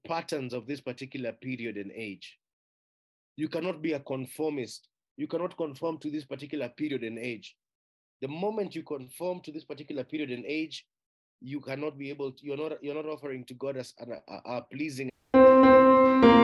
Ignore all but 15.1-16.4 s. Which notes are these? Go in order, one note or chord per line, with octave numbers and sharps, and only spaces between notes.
C4
C4
A#3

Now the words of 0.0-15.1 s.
patterns of this particular period and age. You cannot be a conformist. You cannot conform to this particular period and age. The moment you conform to this particular period and age, you cannot be able to, you're not, you're not offering to God as a, a pleasing